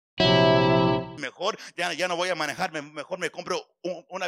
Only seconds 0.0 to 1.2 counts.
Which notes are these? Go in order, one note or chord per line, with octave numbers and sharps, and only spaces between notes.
A#1 C3 F3 F#3 E4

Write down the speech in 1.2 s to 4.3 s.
mejor, ya, ya no voy a manejar, mejor me compro una